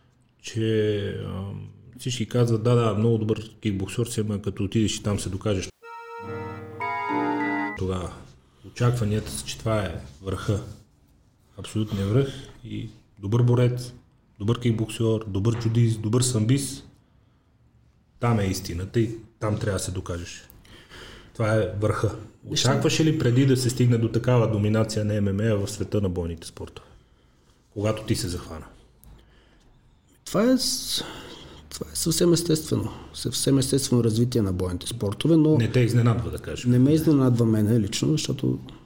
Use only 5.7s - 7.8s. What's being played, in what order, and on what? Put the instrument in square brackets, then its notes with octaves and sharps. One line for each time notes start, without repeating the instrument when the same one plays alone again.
[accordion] A#4 E6
[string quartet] G2 A#2 D#3
[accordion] G#4 F5 A#5 [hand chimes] B5 C#7
[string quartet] A#2 D#3 F#3 [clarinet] D4 [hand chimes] A5
[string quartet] G#3 [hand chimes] B6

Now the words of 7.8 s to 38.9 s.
тогава. Очакванията са, че това е върха абсолютния връх и добър борец, добър кикбоксер, добър чудист, добър самбис. Там е истината и там трябва да се докажеш. Това е върха. Очакваше ли преди да се стигне до такава доминация на ММА в света на бойните спортове? Когато ти се захвана. Това е, това е съвсем естествено. Съвсем естествено развитие на бойните спортове, но Не те изненадва да кажем. не ме изненадва мене лично, защото